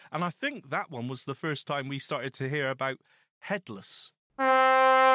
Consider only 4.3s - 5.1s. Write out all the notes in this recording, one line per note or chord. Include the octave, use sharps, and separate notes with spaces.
C4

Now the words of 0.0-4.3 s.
And I think that one was the first time we started to hear about headless